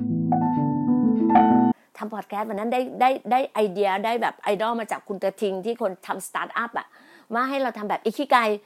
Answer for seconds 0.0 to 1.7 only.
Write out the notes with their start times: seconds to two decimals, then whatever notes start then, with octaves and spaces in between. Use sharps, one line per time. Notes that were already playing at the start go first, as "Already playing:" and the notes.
Already playing: A2 B3
0.10 E3
0.26 B3
0.32 F#5
0.41 B3 A5
0.56 D3
0.72 D3
0.87 B3
1.03 A3
1.20 E4
1.29 A5
1.35 A3 F#5
1.50 B2